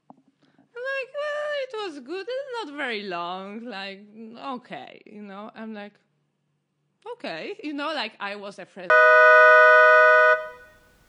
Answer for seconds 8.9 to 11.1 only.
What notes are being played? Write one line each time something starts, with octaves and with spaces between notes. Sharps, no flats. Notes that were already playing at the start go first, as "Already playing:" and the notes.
Already playing: B4 D#5